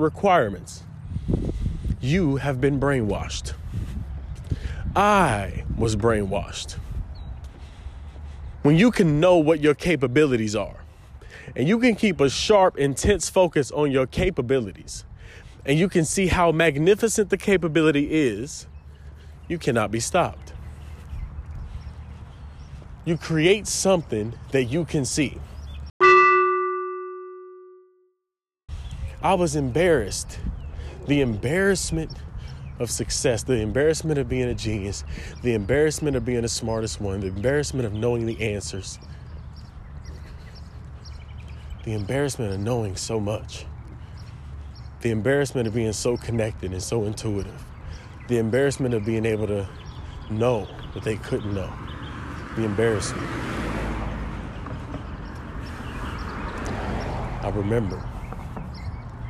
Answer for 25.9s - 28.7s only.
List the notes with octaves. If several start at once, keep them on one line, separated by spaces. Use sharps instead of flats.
F#4 D6 F#6 B6 E7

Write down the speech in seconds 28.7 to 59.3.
I was embarrassed. The embarrassment of success, the embarrassment of being a genius, the embarrassment of being the smartest one, the embarrassment of knowing the answers, the embarrassment of knowing so much, the embarrassment of being so connected and so intuitive, the embarrassment of being able to know what they couldn't know, the embarrassment. I remember.